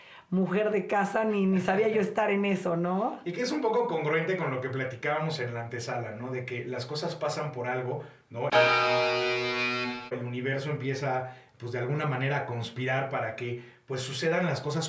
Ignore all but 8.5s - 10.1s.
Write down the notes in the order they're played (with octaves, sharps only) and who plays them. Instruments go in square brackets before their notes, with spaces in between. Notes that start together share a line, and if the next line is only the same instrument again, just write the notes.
[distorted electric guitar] B2 [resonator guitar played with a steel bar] A#4 G#5 [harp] D#5 G5